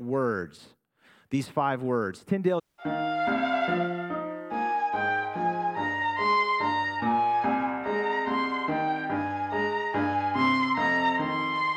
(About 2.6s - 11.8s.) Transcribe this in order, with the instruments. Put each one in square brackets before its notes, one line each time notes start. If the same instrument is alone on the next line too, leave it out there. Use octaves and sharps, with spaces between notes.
[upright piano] D#3 [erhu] F5
[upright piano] C2
F3
D#4
[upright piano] A#3 [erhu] G#5
[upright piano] G#2 [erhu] G5
[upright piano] F3 [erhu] G#5
[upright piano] G2 [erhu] A#5
[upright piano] G#3 [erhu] C6
[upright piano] G2 [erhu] A#5
[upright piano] A#2 [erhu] G#5
[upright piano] C2
[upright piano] G#3 [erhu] A#5
[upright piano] C2 [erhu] C6
[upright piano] D#3 [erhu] G5
[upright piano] G2 [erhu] G#5
[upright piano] G#3 [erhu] A#5
[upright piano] G2 [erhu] G#5
[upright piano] C3 [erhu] C6
[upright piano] F2 [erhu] A#5
[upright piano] D#3 [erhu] C6